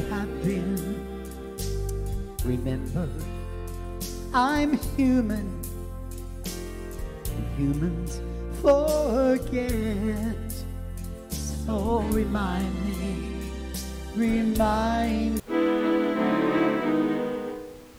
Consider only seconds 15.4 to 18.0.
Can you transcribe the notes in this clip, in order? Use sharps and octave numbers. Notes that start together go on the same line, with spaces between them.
G#3 B3 D4 E4
E4
D3 F#3 A3 C4 D#4
E4
D#3 G#3 B3 D#4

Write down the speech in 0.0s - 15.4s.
have been. Remember, I'm human, humans forget. So remind me, remind